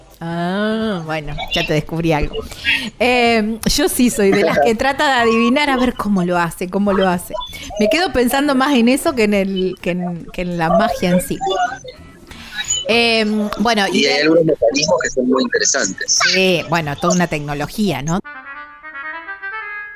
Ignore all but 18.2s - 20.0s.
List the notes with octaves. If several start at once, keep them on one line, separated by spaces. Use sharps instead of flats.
D4
C4
C#4
D4
D#4
C#4
D#4
E4
G4
G4
A4
G#4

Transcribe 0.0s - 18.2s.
Ah, bueno, ya te descubrí algo. Eh, yo sí soy de las que trata de adivinar a ver cómo lo hace, cómo lo hace. Me quedo pensando más en eso que en, el, que en, la magia en sí. Eh, bueno, y, hay algunos mecanismos que son muy interesantes. Sí, bueno, toda una tecnología, ¿no?